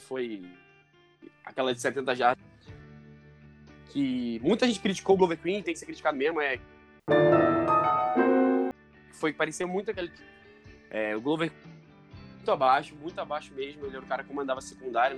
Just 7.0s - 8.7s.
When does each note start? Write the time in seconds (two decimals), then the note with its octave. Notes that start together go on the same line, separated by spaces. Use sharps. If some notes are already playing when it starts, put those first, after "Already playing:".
7.08 D#2 D3 F4 D5 A6
7.32 E2 D#5 E5 E6
7.68 A5 D#6
7.84 F#5
8.15 A#3 C4 F#4 C5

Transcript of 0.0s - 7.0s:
foi aquela de 70 jardas que muita gente criticou o Glover Queen, tem que ser criticado mesmo, é